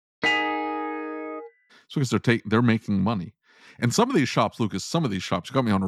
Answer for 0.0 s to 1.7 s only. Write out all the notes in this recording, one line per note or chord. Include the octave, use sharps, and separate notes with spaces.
D#4 G#4 A#4 F#5 G#5 B6 F7